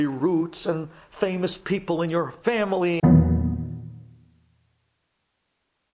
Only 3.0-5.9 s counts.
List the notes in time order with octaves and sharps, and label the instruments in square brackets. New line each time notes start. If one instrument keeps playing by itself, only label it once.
[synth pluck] E2 A#2 D#3 F#3 B3